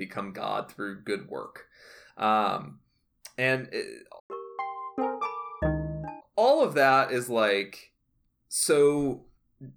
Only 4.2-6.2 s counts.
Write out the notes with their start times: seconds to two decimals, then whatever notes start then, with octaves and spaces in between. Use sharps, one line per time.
4.30 G4 A#4 C#6
4.59 G5 C6
4.98 C4 A4 A#4 G#5
5.21 A#4 A5 B5 D6
5.62 C#2 D#3 E4 D#5
6.04 D4 A5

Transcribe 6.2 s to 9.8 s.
all of that is like so